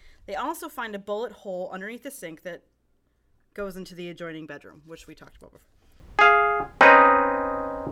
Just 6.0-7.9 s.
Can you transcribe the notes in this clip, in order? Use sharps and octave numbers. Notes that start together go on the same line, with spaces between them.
G#4 F5
C4 C#4 D#4 B4 D#5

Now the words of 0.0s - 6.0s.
They also find a bullet hole underneath the sink that goes into the adjoining bedroom, which we talked about before.